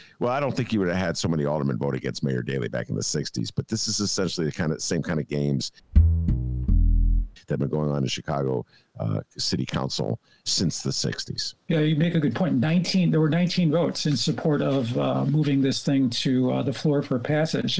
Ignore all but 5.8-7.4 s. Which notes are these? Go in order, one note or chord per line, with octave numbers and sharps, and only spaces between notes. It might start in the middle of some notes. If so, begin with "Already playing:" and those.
E2
B1
E1